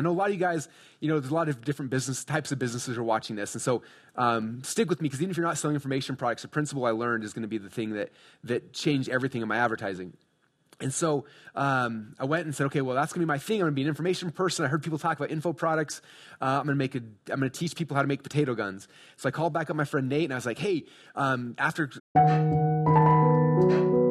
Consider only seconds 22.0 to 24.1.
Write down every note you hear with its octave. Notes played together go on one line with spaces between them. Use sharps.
D#3 F#5
D#3
D#3 B5
A5
B5
B3
F#3
B3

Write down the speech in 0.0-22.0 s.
I know a lot of you guys, you know, there's a lot of different business types of businesses are watching this. And so um, stick with me because even if you're not selling information products, the principle I learned is going to be the thing that, that changed everything in my advertising. And so um, I went and said, okay, well, that's going to be my thing. I'm going to be an information person. I heard people talk about info products. Uh, I'm going to make a, I'm going to teach people how to make potato guns. So I called back up my friend Nate and I was like, hey, um, after